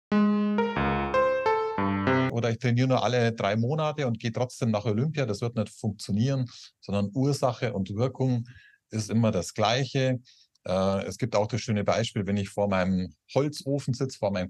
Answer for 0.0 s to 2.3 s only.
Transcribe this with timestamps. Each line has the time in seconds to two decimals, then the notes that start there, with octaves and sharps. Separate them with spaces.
0.12 G#3
0.58 A#4
0.76 C#2
1.14 C5
1.46 A4
1.78 G2
2.07 C3